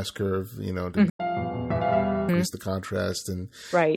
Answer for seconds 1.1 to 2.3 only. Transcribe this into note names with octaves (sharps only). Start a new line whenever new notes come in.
F3 F5
E2
B2
E2 E5
F5
G3 E5